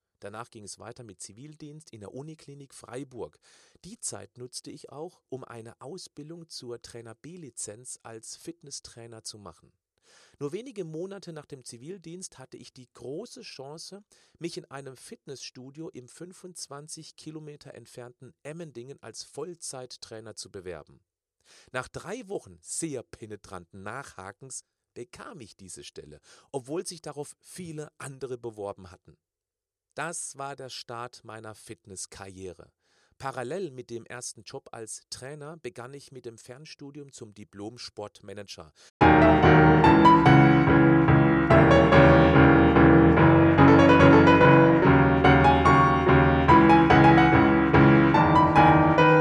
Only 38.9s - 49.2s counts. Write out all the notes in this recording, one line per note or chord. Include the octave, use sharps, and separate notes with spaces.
E1 D#2 D#3 F#3 G#5
E5
E1 D#2 D#3 F#3 F#5
C#2 C#3 E3 A5
B5
C#2 C#3 E3 F#5
C#2 C#3 E3
C#2 C#3 E3
E1 D#2 C#3 E3 E5
C#5
E1 D#2 C#3 E3 C#5
E1 D#2 C#3 E3
E1 D#2 C#3 E3
F#1 F#2 C#3 E3
F#1 F#2 C#3 E3 G#4
A4
C#5
B4
F#1 F#2 C#3 E3 C#5
A4
B4
F#1 F#2 C#3 E3 B4
D#2 C#3 F#3
D#2 C#3 F#3 F#5
G#5
D#2 C#3 F#3 C#6
D#2 C#3 F#3
C#2 C#3 E3 B5
G#5
C#2 C#3 E3 F#5
G#5
F#5
C#2 C#3 E3
C#2 C#3 E3
F#1 E2 D#3 A5
B5
F#1 E2 D#3 G#5
D#3 B4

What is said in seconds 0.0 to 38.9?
Danach ging es weiter mit Zivildienst in der Uniklinik Freiburg. Die Zeit nutzte ich auch, um eine Ausbildung zur Trainer B-Lizenz als Fitnesstrainer zu machen. Nur wenige Monate nach dem Zivildienst hatte ich die große Chance, mich in einem Fitnessstudio im 25 Kilometer entfernten Emmendingen als Vollzeittrainer zu bewerben. Nach drei Wochen sehr penetranten Nachhakens bekam ich diese Stelle, obwohl sich darauf viele andere beworben hatten. Das war der Start meiner Fitnesskarriere. Parallel mit dem ersten Job als Trainer begann ich mit dem Fernstudium zum Diplom-Sportmanager.